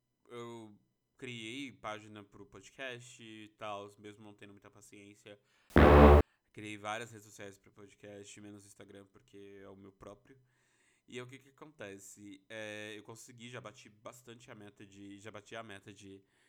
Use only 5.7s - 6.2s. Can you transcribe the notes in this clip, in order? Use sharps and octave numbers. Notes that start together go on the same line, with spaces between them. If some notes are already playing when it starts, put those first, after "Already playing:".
D2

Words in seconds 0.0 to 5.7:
eu criei página pro podcast e tal, mesmo não tendo muita paciência.